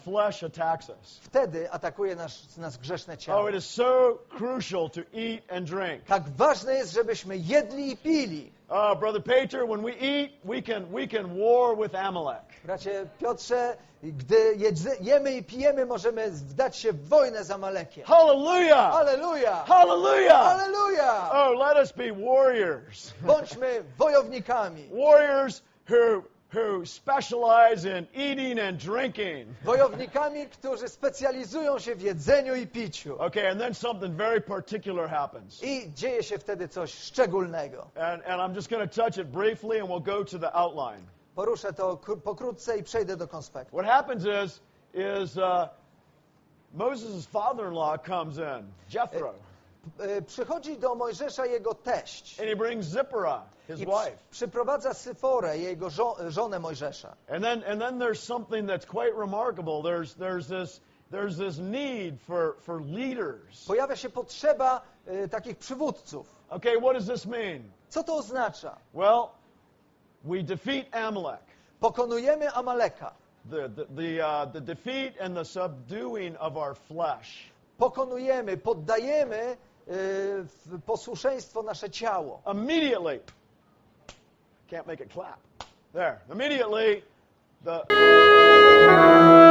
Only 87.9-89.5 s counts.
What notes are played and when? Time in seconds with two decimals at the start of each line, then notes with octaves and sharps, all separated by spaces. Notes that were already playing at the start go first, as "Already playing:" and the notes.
Already playing: C#2 G#4
87.98 E3
88.14 E3
88.30 C#2
88.47 D#2
88.63 D#2
88.79 E3
88.87 F#4
88.94 D#2 E4
89.10 E3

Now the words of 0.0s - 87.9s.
flesh attacks us. Wtedy atakuje nas, nas grzeszne Oh, ciało. it is so crucial to eat and drink. Tak ważne jest, żebyśmy jedli i pili. Oh, brother Peter, when we eat, we can we can war with Amalek. Bracie Piotrze, gdy jemy i pijemy, możemy wdać się w wojnę z Amalekiem. Hallelujah! Halleluja! Hallelujah! Halleluja! Oh, let us be warriors. Bądźmy wojownikami. warriors who who specialize in eating and drinking. Wojownikami, którzy specjalizują się w jedzeniu i piciu. Okay, and then something very particular happens. I dzieje się wtedy coś szczególnego. And, and I'm just going to touch it briefly and we'll go to the outline. Poruszę to kró- pokrótce i przejdę do konspektu. What happens is, is uh, Moses' father-in-law comes in, Jethro, E, Przychodzi do Mojżesza jego teść and he brings Zipporah, his i wife. przy, przyprowadza Syforę, jego żo żonę Mojżesza. And then, and then there's something that's quite remarkable. There's, there's this, there's this need for, for leaders. Pojawia się potrzeba e, takich przywódców. Okay, what does this mean? Co to oznacza? Well, we defeat Amalek. Pokonujemy Amaleka. The, the, the, uh, the defeat and the subduing of our flesh. Pokonujemy, poddajemy e, posłuszeństwo nasze ciało. Immediately, can't make it clap. There. Immediately, the,